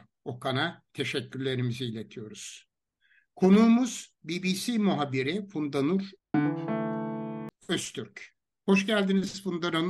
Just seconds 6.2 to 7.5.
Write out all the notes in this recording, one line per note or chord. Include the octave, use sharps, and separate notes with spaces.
D3
E3
A3